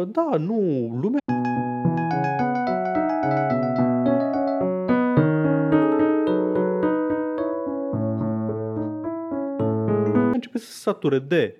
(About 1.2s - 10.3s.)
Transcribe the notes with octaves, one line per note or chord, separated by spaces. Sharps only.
B2 G#5
G#5
B2
E3
G#5
C#3 F#5
G#5
B3 F#5
F#5
F#3 E5
F#5
D#4 E5
G#5
C#3 F#5
E5
F#5
B2 E5
F#5
B2 E5
C#4 C#5
D#5
C#4 F#5
E5
F#3
B3 D#5
D#3 C#5
C#4
D#4 A4
G#4
A4
D#4
F#3 B4
F#3 B4
D#4 B4
D#4
E4 C#5
C#4
A2
A2
A3
D#4
E4
C#4
A2 A4
G#3
D#4
B3 E4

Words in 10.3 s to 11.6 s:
începe să se sature de